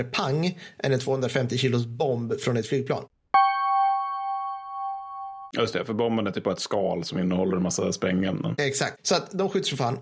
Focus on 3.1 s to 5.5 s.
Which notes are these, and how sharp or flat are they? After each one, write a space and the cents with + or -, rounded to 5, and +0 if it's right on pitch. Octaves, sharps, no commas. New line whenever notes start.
G5 +0 C#6 +0